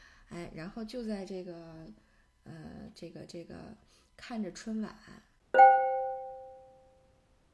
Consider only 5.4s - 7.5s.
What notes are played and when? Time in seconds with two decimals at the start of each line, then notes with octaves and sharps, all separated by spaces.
5.54 C5 G5